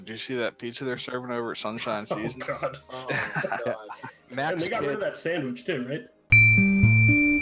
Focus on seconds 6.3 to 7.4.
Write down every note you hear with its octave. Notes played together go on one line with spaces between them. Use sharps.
A2 D7
G3
A2
D4